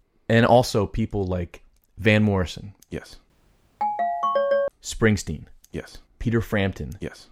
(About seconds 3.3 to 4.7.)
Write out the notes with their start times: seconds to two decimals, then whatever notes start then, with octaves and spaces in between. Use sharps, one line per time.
3.81 G#5
3.99 F5
4.23 C#6
4.35 C#5
4.51 C#5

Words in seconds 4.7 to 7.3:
Springsteen, Yes. Peter Frampton, Yes.